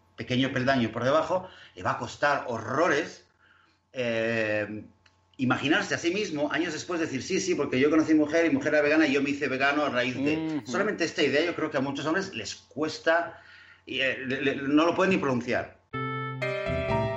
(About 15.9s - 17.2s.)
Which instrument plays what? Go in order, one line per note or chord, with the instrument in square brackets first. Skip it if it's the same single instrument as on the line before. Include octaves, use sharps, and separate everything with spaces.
[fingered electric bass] C3 [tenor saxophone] A4
[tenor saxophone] G3 [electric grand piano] D#5 C7
[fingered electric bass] B1 E2 C3 [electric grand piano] E5
[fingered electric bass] C2 A2 C#3 [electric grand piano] G4 E5 A#5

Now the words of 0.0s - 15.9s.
pequeño peldaño por debajo, le va a costar horrores. Eh, imaginarse a sí mismo años después decir, sí, sí, porque yo conocí mujer y mujer era vegana y yo me hice vegano a raíz de... Solamente esta idea yo creo que a muchos hombres les cuesta, y, eh, no lo pueden ni pronunciar.